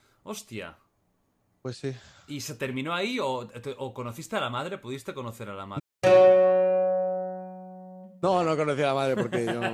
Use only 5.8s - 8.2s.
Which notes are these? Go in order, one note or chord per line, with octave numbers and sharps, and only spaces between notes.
F#3 F#4